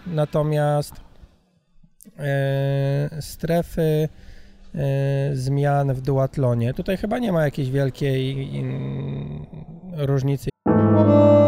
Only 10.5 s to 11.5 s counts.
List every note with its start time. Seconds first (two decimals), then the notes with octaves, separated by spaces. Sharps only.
10.66 G#2 E3 A3
10.92 D#4
11.01 D4